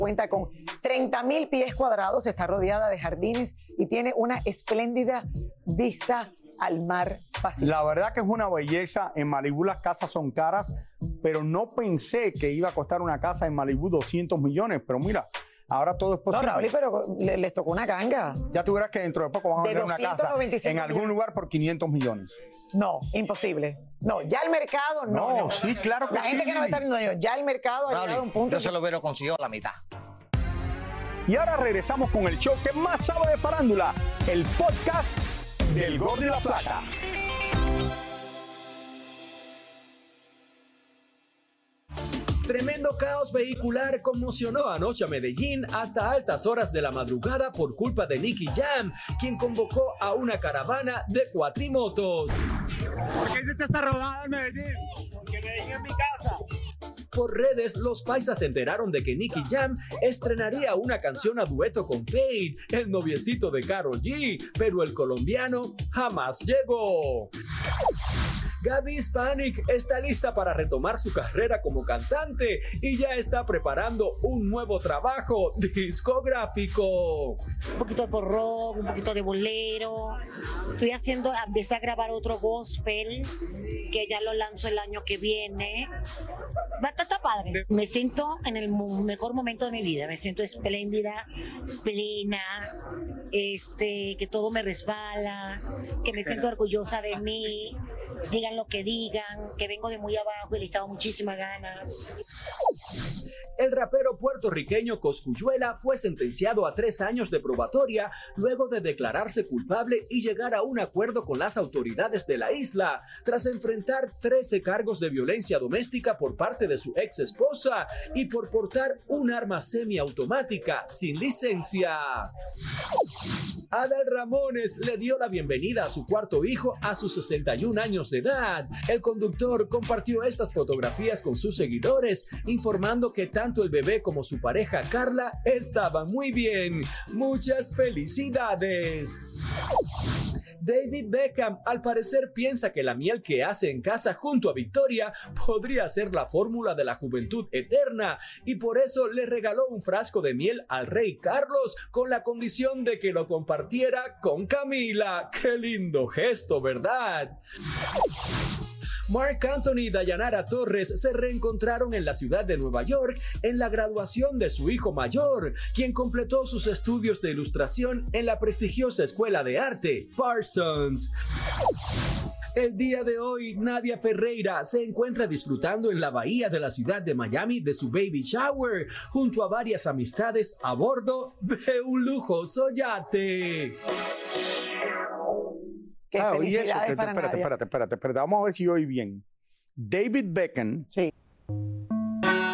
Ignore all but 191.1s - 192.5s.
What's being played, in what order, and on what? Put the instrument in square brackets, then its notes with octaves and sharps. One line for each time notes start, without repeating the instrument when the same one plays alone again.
[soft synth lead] G#2
A3
[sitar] F#3 F#4